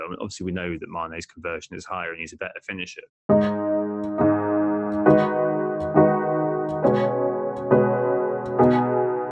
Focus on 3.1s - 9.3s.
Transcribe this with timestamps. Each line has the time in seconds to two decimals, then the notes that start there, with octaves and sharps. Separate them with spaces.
3.29 G#2 G#3 D#4
4.18 G#2 G#3 D#4
5.06 D#3 G#3 D#4 F#4 B4
5.94 D#3 G#3 D#4 F#4 B4
6.83 B2 G#3 C#4 B4
7.71 B2 G#3 C#4 B4
8.59 B2 B3 D#4 G#4